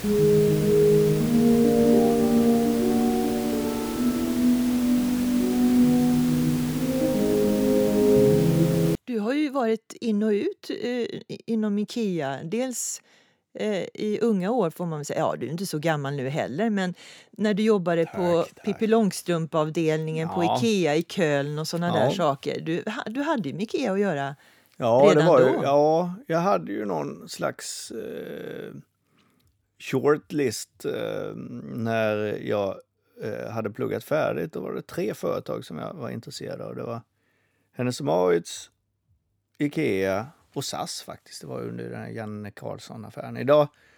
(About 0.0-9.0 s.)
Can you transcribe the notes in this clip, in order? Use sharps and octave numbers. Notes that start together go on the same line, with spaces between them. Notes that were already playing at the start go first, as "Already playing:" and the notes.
G#3
D#3
D#3
D#3
G#3
D#3
D#3
D#3
A#3
A#3
A#3
D4
A#3
G4
G4
A#3
A#3
A#3
D4
F#4
A#3
F#4
D4
D4
A4
A4
E4
B3
E4
E4
B3
B3
D4
B3
G3
D4
B3
F#4
B3
B3
D#3
D#3
D#3
D#3
D#3
D#3
C4
C4
D#4
G#3
D#4
G#3
C4
D#4
G#3
C4
C#3
E3
E3
E3
E3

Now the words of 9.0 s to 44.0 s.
Du har ju varit in och ut eh, inom Ikea. Dels i unga år får man säga, ja du är inte så gammal nu heller, men när du jobbade tack, på Pippi Långstrump-avdelningen ja. på Ikea i Köln och sådana ja. där saker. Du, du hade ju med Ikea att göra ja, redan var ju, då. Ja, jag hade ju någon slags eh, shortlist eh, när jag eh, hade pluggat färdigt. Då var det tre företag som jag var intresserad av. Det var Hennes Mauritz, Ikea och SAS faktiskt. Det var under den här Janne Carlsson-affären. Idag,